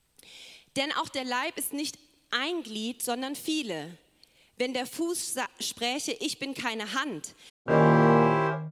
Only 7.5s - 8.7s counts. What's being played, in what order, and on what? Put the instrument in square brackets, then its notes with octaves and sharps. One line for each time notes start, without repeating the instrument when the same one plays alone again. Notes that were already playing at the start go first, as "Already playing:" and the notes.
[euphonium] A#2 [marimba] D#3 [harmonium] C#4 A#4 [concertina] E4 G4 C5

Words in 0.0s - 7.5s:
Denn auch der Leib ist nicht ein Glied, sondern viele. Wenn der Fuß spräche, ich bin keine Hand,